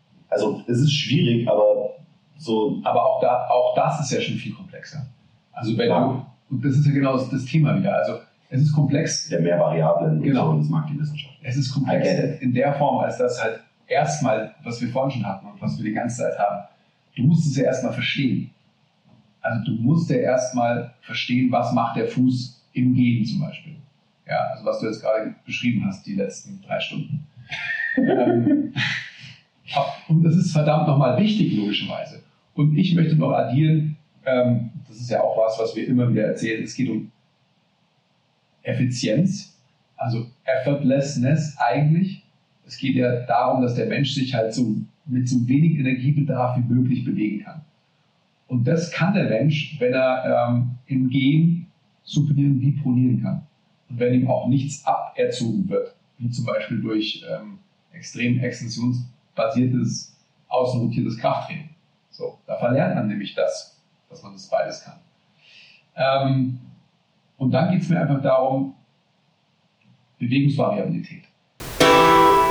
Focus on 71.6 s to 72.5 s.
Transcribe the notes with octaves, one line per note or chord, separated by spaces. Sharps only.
E3 A3 E4 G4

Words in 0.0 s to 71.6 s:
Also es ist schwierig, aber so. Aber auch, da, auch das ist ja schon viel komplexer. Also wenn ja. du, und das ist ja genau das, das, Thema wieder. Also es ist komplex. Der mehr Variablen genau. und so, das mag die Wissenschaft. Es ist komplex in der Form, als das halt erstmal, was wir vorhin schon hatten und was wir die ganze Zeit haben, du musst es ja erstmal verstehen. Also du musst ja erstmal verstehen, was macht der Fuß im Gehen zum Beispiel. Ja, also was du jetzt gerade beschrieben hast, die letzten drei Stunden. ähm, und das ist verdammt nochmal wichtig, logischerweise. Und ich möchte noch addieren, ähm, das ist ja auch was, was wir immer wieder erzählen, es geht um Effizienz, also Effortlessness eigentlich. Es geht ja darum, dass der Mensch sich halt so mit so wenig Energiebedarf wie möglich bewegen kann. Und das kann der Mensch, wenn er ähm, im Gehen supinieren wie pronieren kann. Und wenn ihm auch nichts aberzogen wird, wie zum Beispiel durch ähm, extrem extensionsbasiertes, außenrotiertes Krafttraining. So, da verlernt man nämlich das, dass man das beides kann. Ähm, und dann geht es mir einfach darum, Bewegungsvariabilität.